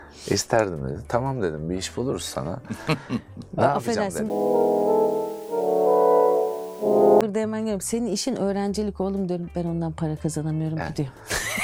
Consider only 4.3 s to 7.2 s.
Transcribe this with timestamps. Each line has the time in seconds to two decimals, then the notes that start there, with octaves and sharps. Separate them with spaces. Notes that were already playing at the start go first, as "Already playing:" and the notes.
Already playing: G#2 E3 G#3 B3
4.51 A#4
4.85 A4
5.49 D2 D3 F#3 A3 A#4
5.83 B4
6.80 D2 C3 F3 G#3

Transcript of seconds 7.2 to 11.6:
burada hemen geliyorum. Senin işin öğrencilik oğlum diyorum. Ben ondan para kazanamıyorum ki diyor.